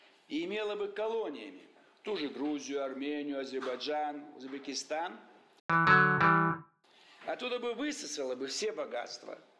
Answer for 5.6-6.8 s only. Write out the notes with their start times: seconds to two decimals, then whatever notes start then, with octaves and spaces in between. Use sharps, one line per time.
5.70 E3
5.87 D3 F#3
6.21 E3 G3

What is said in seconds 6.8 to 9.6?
оттуда бы высосала бы все богатства,